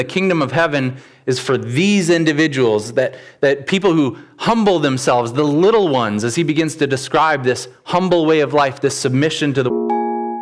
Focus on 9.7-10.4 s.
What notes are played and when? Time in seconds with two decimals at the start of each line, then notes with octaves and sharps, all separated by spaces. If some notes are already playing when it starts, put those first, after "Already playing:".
Already playing: A#3 F4 G#4
9.90 G#5